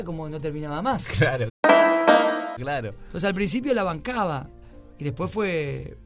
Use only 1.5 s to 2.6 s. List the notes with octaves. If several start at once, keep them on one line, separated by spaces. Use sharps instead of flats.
D#4
E3 E4
A#3 D#4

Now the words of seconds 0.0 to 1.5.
como no terminaba más. Claro,